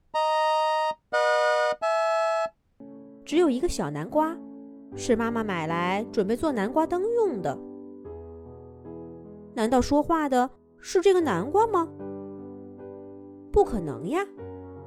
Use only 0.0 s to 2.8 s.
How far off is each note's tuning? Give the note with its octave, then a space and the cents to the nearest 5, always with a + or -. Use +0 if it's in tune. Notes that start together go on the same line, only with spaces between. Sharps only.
D#5 +0 A#5 +0
B4 -40 D#5 -30 F#5 -30
E5 +0 G#5 +40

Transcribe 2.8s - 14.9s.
只有一个小南瓜，是妈妈买来准备做南瓜灯用的。难道说话的？是这个南瓜吗？不可能呀！